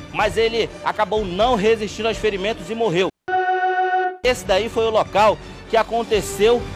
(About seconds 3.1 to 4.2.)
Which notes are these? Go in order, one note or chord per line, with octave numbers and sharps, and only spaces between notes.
F#4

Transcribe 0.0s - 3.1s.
mas ele acabou não resistindo aos ferimentos e morreu.